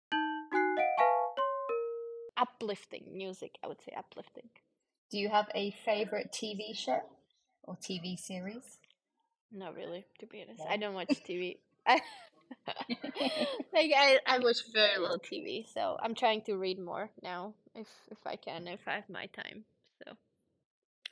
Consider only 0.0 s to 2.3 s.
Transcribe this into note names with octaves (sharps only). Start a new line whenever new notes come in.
D#4 A5 G6 F#7
D#4 F#4 G#5 F#6 C7
D#5 F5 F#5 D7
B4 E5 F5 G#5 A5 C#6
C#5 C6
A#4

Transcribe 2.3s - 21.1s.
uplifting music. I would say uplifting. Do you have a favorite TV show or TV series? Not really, to be honest. I don't watch TV. I, like I, I watch very little TV, so I'm trying to read more now, if if I can, if I have my time.